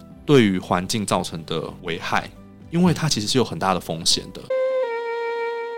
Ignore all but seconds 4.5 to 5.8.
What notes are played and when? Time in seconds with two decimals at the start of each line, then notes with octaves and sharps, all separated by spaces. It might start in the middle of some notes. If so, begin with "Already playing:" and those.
Already playing: C5
4.83 A#4